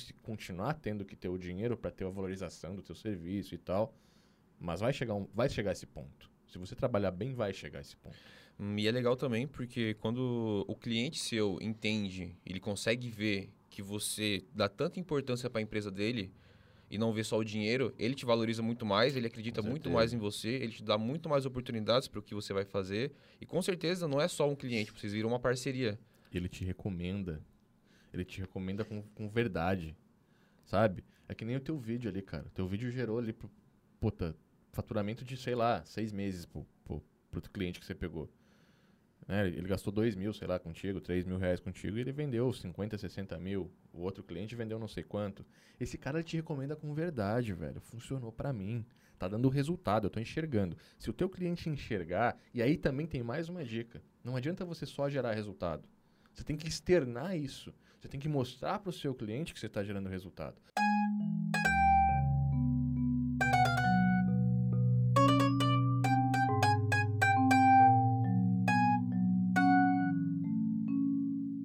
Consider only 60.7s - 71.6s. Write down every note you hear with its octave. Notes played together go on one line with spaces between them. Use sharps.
G#3 G#5
E3
G#5
D2 G5
C#3
B3
B3
B2 G5
F#5
F5
F#5
F#3
B2
B2
C#4 C#5
D5
C#5
B2 D5
C4 G5
G5
G#2
G#5
G#2 G#5
G5
C4
G5
A#2
F#3
B3 G#5
F#3
C#4 F#5
E3
A3
C#4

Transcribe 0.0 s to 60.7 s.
continuar tendo que ter o dinheiro para ter a valorização do teu serviço e tal. Mas vai chegar, um, vai chegar esse ponto. Se você trabalhar bem, vai chegar esse ponto. Hum, e é legal também porque quando o cliente seu entende, ele consegue ver que você dá tanta importância para a empresa dele, e não vê só o dinheiro, ele te valoriza muito mais, ele acredita muito mais em você, ele te dá muito mais oportunidades para o que você vai fazer. E com certeza não é só um cliente, vocês viram uma parceria. Ele te recomenda. Ele te recomenda com, com verdade. Sabe? É que nem o teu vídeo ali, cara. O teu vídeo gerou ali, pro, puta, faturamento de, sei lá, seis meses pro, pro, pro cliente que você pegou. Né? Ele gastou 2 mil, sei lá, contigo, 3 mil reais contigo e ele vendeu 50, 60 mil. O outro cliente vendeu não sei quanto. Esse cara te recomenda com verdade, velho. Funcionou para mim. Tá dando resultado, eu tô enxergando. Se o teu cliente enxergar, e aí também tem mais uma dica. Não adianta você só gerar resultado. Você tem que externar isso. Você tem que mostrar para o seu cliente que você está gerando resultado.